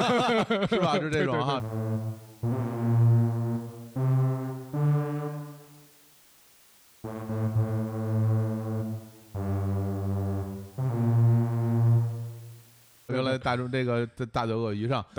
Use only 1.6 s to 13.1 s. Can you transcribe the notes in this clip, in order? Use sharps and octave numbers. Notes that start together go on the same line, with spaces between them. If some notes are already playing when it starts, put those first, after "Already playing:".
Already playing: A2
A#2
C3
A#2
C3
D3
A2
A2
A2
G2
C3
A#2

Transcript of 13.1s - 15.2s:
原来大众这个大酒鳄鱼上